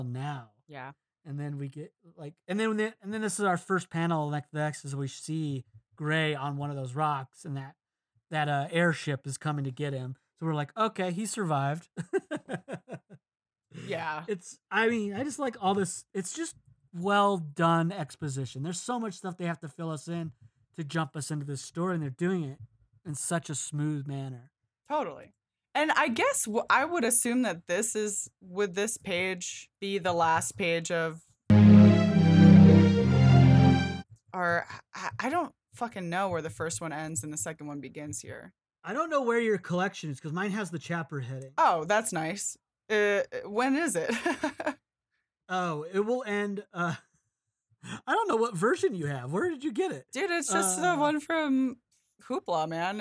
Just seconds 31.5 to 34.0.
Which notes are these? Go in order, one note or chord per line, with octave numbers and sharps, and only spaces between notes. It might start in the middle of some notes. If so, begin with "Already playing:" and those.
Already playing: G#2 F3 G#3
E5
G2 E3 G3 G5
A#4
F2 C3 G3 F5
G5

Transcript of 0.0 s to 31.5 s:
now. yeah. And then we get like, and then when and then this is our first panel. Like next is we see Grey on one of those rocks, and that that uh, airship is coming to get him. So we're like, okay, he survived. Yeah. It's I mean, I just like all this it's just well done exposition. There's so much stuff they have to fill us in to jump us into this story and they're doing it in such a smooth manner. Totally. And I guess w- I would assume that this is would this page be the last page of